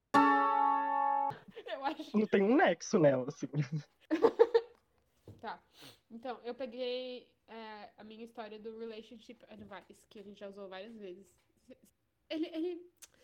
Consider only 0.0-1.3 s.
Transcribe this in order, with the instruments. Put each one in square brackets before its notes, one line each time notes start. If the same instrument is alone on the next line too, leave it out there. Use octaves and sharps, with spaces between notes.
[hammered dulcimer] C#4 A4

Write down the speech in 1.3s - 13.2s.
Eu acho. Não tem um nexo nela, assim. Tá. Então, eu peguei é, a minha história do Relationship Advice, que a gente já usou várias vezes. Ele, ele...